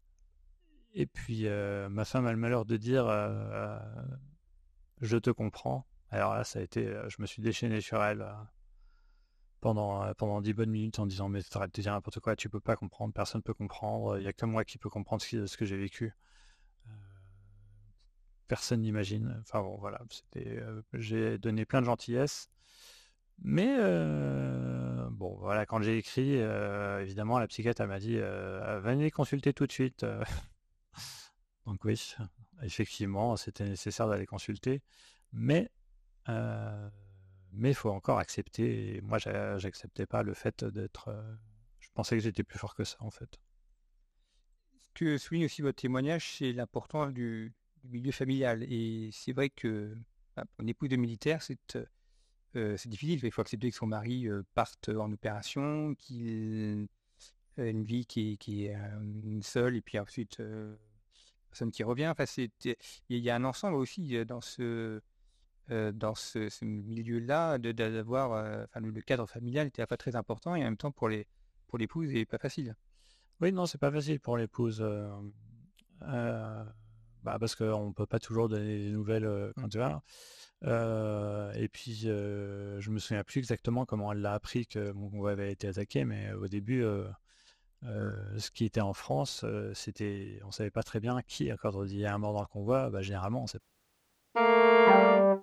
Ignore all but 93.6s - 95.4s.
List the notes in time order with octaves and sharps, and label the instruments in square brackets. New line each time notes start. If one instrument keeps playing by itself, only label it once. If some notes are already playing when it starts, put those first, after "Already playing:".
[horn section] A3 A#3
[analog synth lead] G3